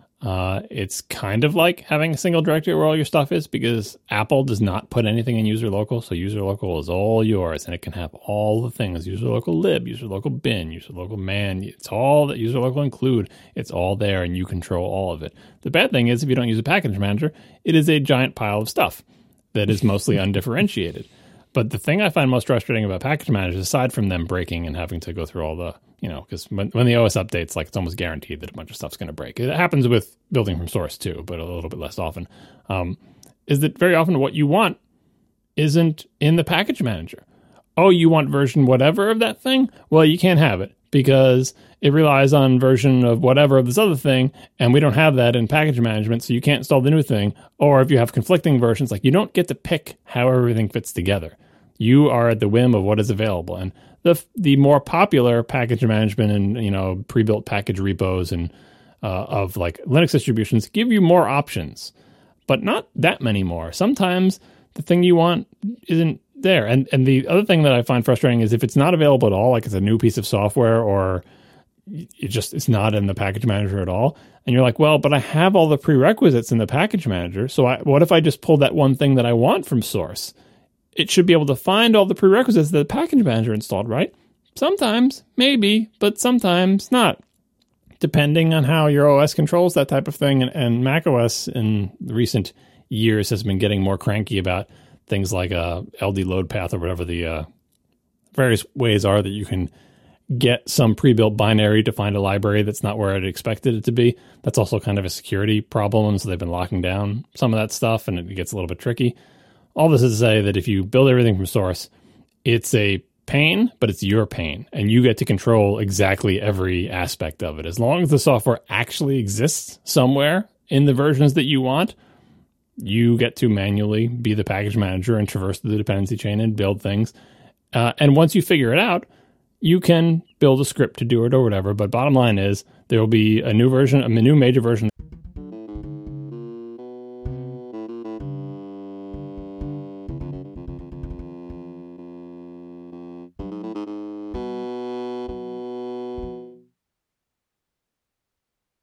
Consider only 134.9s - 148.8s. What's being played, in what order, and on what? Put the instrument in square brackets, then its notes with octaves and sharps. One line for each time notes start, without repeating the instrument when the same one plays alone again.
[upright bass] D#3
E3
F3
[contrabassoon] D3 [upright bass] F#3
[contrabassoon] A2
G#2
[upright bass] C#3
[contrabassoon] G#2 [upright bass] D3
[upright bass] C#3
[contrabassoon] A#2
B2
[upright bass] C3
[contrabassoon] A2
A#2
A2
[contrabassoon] G2 [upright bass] C#3
[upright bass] D3
E3
D3
[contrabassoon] E2 [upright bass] C#3
[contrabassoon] F2 [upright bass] D3
[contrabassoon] F#2 [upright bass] C#3
[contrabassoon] G2
[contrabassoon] F2 [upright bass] C3
[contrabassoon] F2 [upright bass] C#3
[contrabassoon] F2 [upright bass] D#3
[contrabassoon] F2 [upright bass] D3
[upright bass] D#3
E3
D#3
E3
[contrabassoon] F2
F2
[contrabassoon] G2 [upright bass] F#3
[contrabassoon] G#2
A2
G#2
G#2
[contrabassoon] B2 [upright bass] G3
[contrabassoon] B2 [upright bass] F#3
[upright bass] F#3
F3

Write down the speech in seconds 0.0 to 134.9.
Uh, it's kind of like having a single directory where all your stuff is because Apple does not put anything in user local. So user local is all yours and it can have all the things user local lib, user local bin, user local man. It's all that user local include. It's all there and you control all of it. The bad thing is if you don't use a package manager, it is a giant pile of stuff that is mostly undifferentiated. But the thing I find most frustrating about package managers, aside from them breaking and having to go through all the, you know, because when, when the OS updates, like it's almost guaranteed that a bunch of stuff's going to break. It happens with building from source too, but a little bit less often. Um, is that very often what you want isn't in the package manager. Oh, you want version whatever of that thing? Well, you can't have it because it relies on version of whatever of this other thing, and we don't have that in package management, so you can't install the new thing. Or if you have conflicting versions, like you don't get to pick how everything fits together. You are at the whim of what is available, and the the more popular package management and you know pre-built package repos and uh, of like Linux distributions give you more options, but not that many more. Sometimes the thing you want isn't there. And and the other thing that I find frustrating is if it's not available at all, like it's a new piece of software or it just it's not in the package manager at all. And you're like, well, but I have all the prerequisites in the package manager. So I, what if I just pull that one thing that I want from source? It should be able to find all the prerequisites that the package manager installed, right? Sometimes, maybe, but sometimes not, depending on how your OS controls that type of thing. And, and Mac OS in recent years has been getting more cranky about things like a LD load path or whatever the uh, various ways are that you can get some pre-built binary to find a library that's not where I'd expected it to be. That's also kind of a security problem, so they've been locking down some of that stuff, and it gets a little bit tricky. All this is to say that if you build everything from source, it's a pain, but it's your pain, and you get to control exactly every aspect of it. As long as the software actually exists somewhere in the versions that you want, you get to manually be the package manager and traverse the dependency chain and build things. Uh, and once you figure it out, you can build a script to do it or whatever. But bottom line is there will be a new version, a new major version of